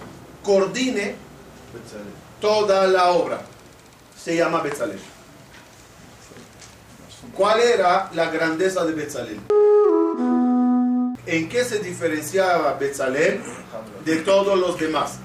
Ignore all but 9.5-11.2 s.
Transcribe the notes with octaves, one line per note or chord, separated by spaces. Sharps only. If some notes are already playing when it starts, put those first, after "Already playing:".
Already playing: G#4
F#4
E4
B3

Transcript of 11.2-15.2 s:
¿En qué se diferenciaba Betzalel de todos los demás?